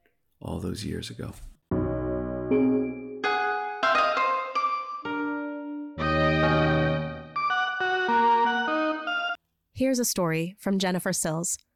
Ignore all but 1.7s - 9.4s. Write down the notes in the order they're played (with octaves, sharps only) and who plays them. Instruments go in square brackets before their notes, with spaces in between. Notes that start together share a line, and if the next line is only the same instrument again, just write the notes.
[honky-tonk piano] B1
[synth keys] C4 G#4 D7
[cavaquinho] G#4 F#5
E5 F5 G5 C6
D#5 F5
C5
D6
[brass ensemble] D4 [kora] A#4
[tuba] D#2 [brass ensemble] C#5 [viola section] D#5 G5
[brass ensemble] B2 [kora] C#4
[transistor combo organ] D6
F#5
F#4
A#3
F#5
D#4
F5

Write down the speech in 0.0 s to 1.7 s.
all those years ago.